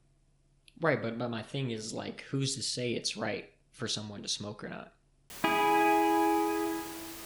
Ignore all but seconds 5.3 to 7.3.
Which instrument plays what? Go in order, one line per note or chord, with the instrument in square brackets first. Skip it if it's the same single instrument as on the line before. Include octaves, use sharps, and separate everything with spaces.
[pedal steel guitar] E4 G#4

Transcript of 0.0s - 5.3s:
Right, but, but my thing is, like, who's to say it's right for someone to smoke or not?